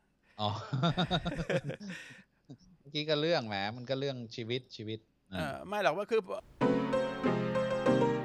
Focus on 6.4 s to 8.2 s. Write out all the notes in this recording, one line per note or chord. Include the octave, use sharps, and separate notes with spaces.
C#3 F#3 A3 C4 B4
C5
C3 F3 G#3 C4
C5
C5
C3 D#3 G3 A#3 C5
A#4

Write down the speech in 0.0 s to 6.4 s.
อ๋อเมื่อกี้ก็เรื่องแหมมันก็เรื่องชีวิตชีวิตเอ่อไม่หรอกว่าคือ